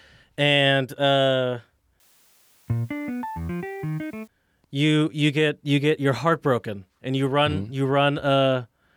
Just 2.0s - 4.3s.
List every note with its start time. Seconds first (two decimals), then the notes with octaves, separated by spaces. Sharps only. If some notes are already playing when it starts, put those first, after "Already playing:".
2.70 A#2
2.90 D4
3.08 B3
3.23 A5
3.36 E2
3.49 F3
3.63 G4
3.83 D#3
4.00 D#4
4.13 A3